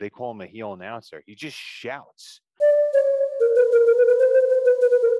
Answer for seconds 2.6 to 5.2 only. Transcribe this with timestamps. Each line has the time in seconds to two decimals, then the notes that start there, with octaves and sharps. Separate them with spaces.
2.61 D5
2.93 C#5
3.40 A#4
3.56 B4
3.72 A#4
3.87 A#4
3.97 B4
4.08 B4
4.19 C5
4.34 C5
4.50 C5
4.65 B4
4.81 B4
4.91 B4
5.02 A#4